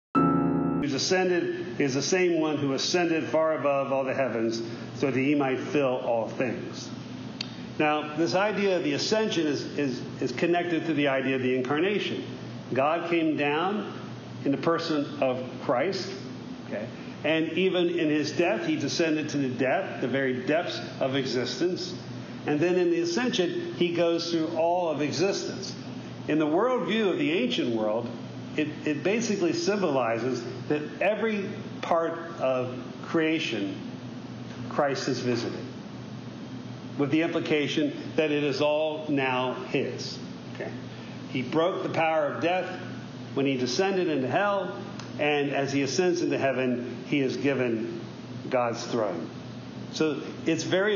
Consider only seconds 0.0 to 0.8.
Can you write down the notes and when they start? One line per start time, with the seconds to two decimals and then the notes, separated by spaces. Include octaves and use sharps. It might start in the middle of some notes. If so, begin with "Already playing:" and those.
0.15 E2 C#3 F3 E6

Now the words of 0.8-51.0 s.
ascended is the same one who ascended far above all the heavens so that he might fill all things. Now, this idea of the ascension is, is, is connected to the idea of the incarnation. God came down in the person of Christ, okay? And even in his death, he descended to the depth, the very depths of existence. And then in the ascension, he goes through all of existence. In the worldview of the ancient world, it, it basically symbolizes that every part of creation Christ has visited with the implication that it is all now His. Okay? He broke the power of death when He descended into hell, and as He ascends into heaven, He is given God's throne. So it's very